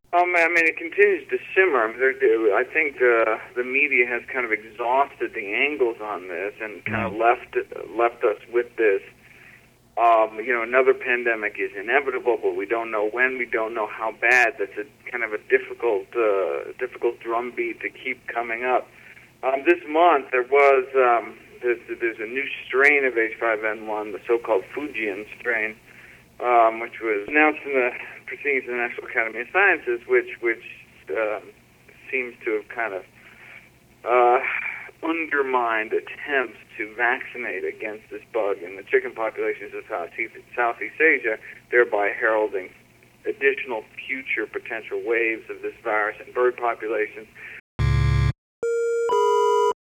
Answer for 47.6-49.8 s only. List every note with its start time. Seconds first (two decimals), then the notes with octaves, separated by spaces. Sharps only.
47.79 C#2 A2 C#3
48.63 A#4
49.09 G#4 A#4 B5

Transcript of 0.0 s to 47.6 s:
Um, I mean, it continues to simmer. I think uh, the media has kind of exhausted the angles on this and kind of mm. left left us with this um, you know, another pandemic is inevitable, but we don't know when. We don't know how bad. That's a kind of a difficult, uh, difficult drumbeat to keep coming up. Um, this month there was um, there's, there's a new strain of H5N1, the so-called Fujian strain, um, which was announced in the Proceedings of the National Academy of Sciences, which which um, seems to have kind of uh, undermined attempts to vaccinate against this bug in the chicken populations of Southeast, Southeast Asia, thereby heralding additional future potential waves of this virus in bird populations.